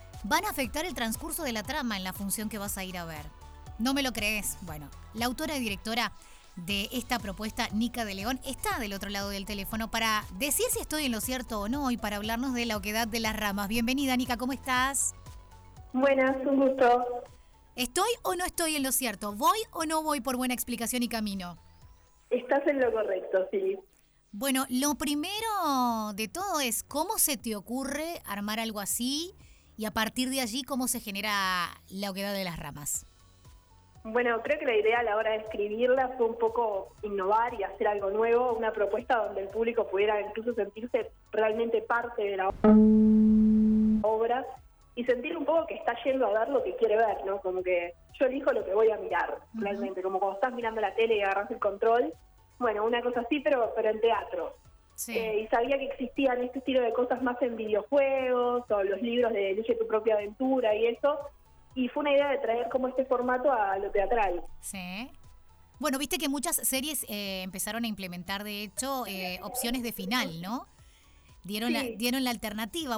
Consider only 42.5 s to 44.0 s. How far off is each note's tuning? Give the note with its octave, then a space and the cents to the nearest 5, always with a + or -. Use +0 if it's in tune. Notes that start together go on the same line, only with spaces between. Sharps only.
A3 -30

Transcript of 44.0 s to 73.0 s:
obra y sentir un poco que está yendo a ver lo que quiere ver, ¿no? Como que yo elijo lo que voy a mirar, realmente, como cuando estás mirando la tele y agarras el control. Bueno, una cosa así, pero, pero en teatro. Eh, y sabía que existían este estilo de cosas más en videojuegos o los libros de Elige tu propia aventura y eso. Y fue una idea de traer como este formato a lo teatral. Sí. Bueno, viste que muchas series eh, empezaron a implementar, de hecho, eh, opciones de final, ¿no? Dieron, la, dieron la alternativa.